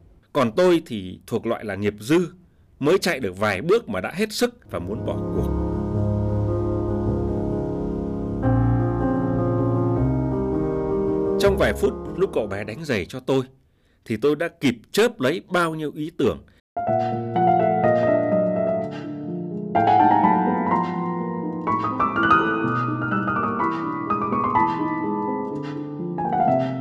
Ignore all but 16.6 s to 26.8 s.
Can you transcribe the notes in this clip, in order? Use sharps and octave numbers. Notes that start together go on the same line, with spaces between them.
F5
A#2 E5 F#5
A#2
F3 F#5
F5
A3 E5 F#5
A#2 D#5 F5
D#5
D4 E5
F#3 D#5
A3 E5
E5
D3
D3
F3
G#3
A2 F5 G5
F#5 G#5
D#4 G5 A5
G#5 A#5
F#3 A5 B5
B3
B5
F3 A#5 C6
F3
A#3
D#4
A2 B5 C#6
C#6 D#6
C4
D6 E6
E3 F6
F#6
D#6 F6
A3
B2
D#4
F6
G3 E6 F#6
D#6 F6
A#3 D6
C#6 D#6
E3 B5 C#6
D4
G#3 D#6
D6
B3 C#6
C6
E3 A5 B5
D#4
G#3
C4
D3
D3
F3
G#5
A#3 G5
F#5
F5
C3 E5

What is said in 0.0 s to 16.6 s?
Còn tôi thì thuộc loại là nghiệp dư, mới chạy được vài bước mà đã hết sức và muốn bỏ cuộc. Trong vài phút lúc cậu bé đánh giày cho tôi, thì tôi đã kịp chớp lấy bao nhiêu ý tưởng,